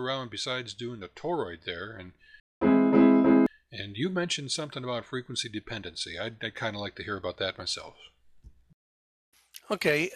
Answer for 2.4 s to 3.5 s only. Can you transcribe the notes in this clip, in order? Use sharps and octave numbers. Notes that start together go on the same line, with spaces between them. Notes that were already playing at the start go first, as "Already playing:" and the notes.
E3 G#3 C4 E4
E3 G#3 C4 E4
E3 G#3 C4 E4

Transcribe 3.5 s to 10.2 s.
and you mentioned something about frequency dependency. I'd, I'd kind of like to hear about that myself. Okay,